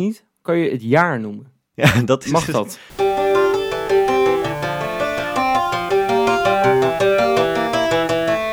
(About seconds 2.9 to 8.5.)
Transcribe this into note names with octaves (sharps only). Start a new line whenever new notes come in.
G3
D4
F4
A4
E3
G3
C4
E3
D3
F3
A3
D4
F3
C4
F4
F3
G3
A#3
F4
G3
C3
E3
G3
A#3
E3
A#3
E4
E3
E3
A3